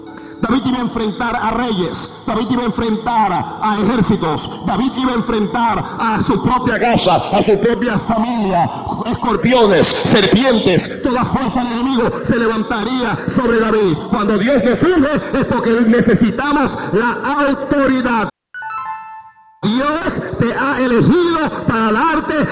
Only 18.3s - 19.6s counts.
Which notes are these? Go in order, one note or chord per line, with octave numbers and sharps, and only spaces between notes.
F#6
A5
E6
C6
A5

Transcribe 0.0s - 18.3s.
David iba a enfrentar a reyes, David iba a enfrentar a, ejércitos, David iba a enfrentar a su propia casa, a su propia familia, escorpiones, serpientes, toda fuerza del enemigo se levantaría sobre David. Cuando Dios nos es porque necesitamos la autoridad.